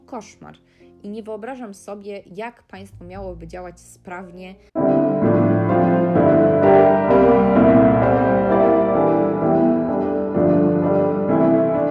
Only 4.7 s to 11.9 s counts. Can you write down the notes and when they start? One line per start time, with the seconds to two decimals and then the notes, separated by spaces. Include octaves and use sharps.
4.75 D3 G3 C4 E4
5.22 A2 F3 A3 D4
5.69 F3 C4 F4 C5
6.15 G2 D3 A3 E4
6.62 G3 D4 G4 A#4 E5
7.08 C2 C3 G3 A#3
7.55 C2 A#2 A3 E4
8.02 G3 C4 G4 C5
8.48 G3 A#3 E4 G4 D5
8.95 E3 G3 D4 A4
9.42 E2 E3 A3 E4 G4
9.88 G3 D4 A4
10.34 G2 D3 F3 A3 D4
10.82 G3 D4 A4
11.28 C3 E3 A3 E4
11.75 D4